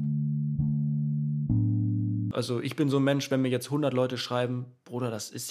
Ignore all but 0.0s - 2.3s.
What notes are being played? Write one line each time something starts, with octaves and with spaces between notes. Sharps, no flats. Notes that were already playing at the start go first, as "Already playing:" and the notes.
Already playing: D3 A3
D3 A3 C#4
A2 F#3 B3 D4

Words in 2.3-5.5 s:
Also ich bin so ein Mensch, wenn mir jetzt 100 Leute schreiben, Bruder, das ist